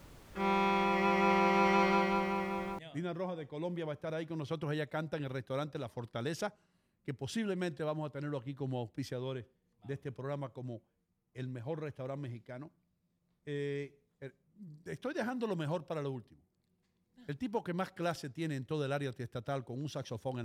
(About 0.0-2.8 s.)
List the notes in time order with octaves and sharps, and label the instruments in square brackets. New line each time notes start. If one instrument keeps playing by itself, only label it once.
[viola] F3 G3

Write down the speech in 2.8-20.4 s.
Lina Roja de Colombia va a estar ahí con nosotros. Ella canta en el restaurante La Fortaleza, que posiblemente vamos a tenerlo aquí como auspiciadores de este programa como el mejor restaurante mexicano. Eh, eh, estoy dejando lo mejor para lo último. El tipo que más clase tiene en todo el área estatal con un saxofón en